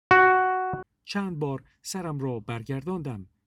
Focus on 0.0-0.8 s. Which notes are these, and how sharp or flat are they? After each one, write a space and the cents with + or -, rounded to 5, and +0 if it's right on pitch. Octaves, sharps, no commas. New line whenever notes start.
F#4 +5